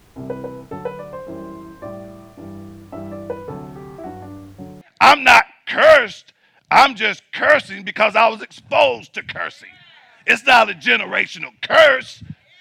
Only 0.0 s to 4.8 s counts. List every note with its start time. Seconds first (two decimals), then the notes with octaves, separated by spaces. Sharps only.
0.16 C2 C3 E3 G3
0.30 B4
0.44 B4
0.71 D2 D3 F#3 A4
0.85 B4
0.99 D5
1.13 C5
1.26 F#2 E3 G3
1.82 A2 G3 D5
2.37 G2 E3 G3
2.92 G2 E3 G3 E5
3.12 D5
3.30 B4
3.48 D2 C3 F#3 A4
3.76 G4
3.98 E4
4.04 G2 F#3 F#4
4.22 D4
4.58 D3 F#3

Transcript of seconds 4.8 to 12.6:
I'm not cursed I'm just cursing because I was exposed to cursing. It's not a generational curse,